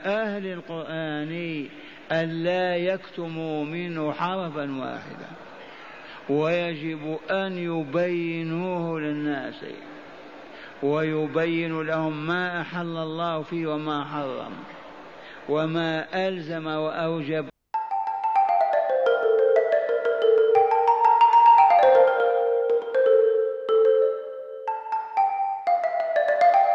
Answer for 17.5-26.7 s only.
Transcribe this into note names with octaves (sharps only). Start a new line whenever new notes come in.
A5
G5
A5
A5
G5
F5
E5
D5
C5
A#4
A4
C5
E5
D5
A#4
A#4
A4
A#4
G5
A5
A#5
A5
A#5
A#5
A5
G5
F5
D5
C5
A#4
A#4
A#4
A#4
A#4
C5
A4
A4
C5
D5
A5
A5
G5
F5
E5
E5
D5
D5
F5
G5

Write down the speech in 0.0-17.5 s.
أهل القرآن ألا يكتموا منه حرفا واحدا. ويجب أن يبينوه للناس. ويبين لهم ما أحل الله فيه وما حرم. وما ألزم وأوجب